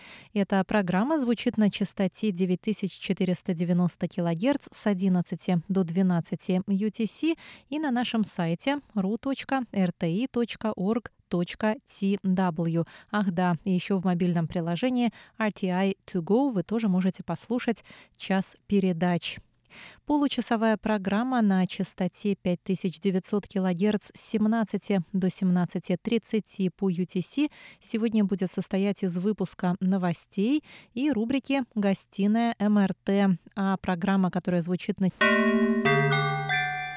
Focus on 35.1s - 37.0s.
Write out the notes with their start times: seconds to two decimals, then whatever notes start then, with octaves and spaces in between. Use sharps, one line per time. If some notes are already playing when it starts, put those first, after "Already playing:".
35.21 A3 A#3 G4
35.85 D3 G#4 G6 C7
36.11 G5 D6 F#6
36.49 F#5 G6 A6 C7 D7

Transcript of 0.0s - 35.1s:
Эта программа звучит на частоте 9490 кГц с 11 до 12 UTC и на нашем сайте ru.rti.org.tw. Ах да, и еще в мобильном приложении RTI To Go вы тоже можете послушать час передач. Получасовая программа на частоте 5900 кГц с 17 до 17.30 по UTC сегодня будет состоять из выпуска новостей и рубрики «Гостиная МРТ», а программа, которая звучит на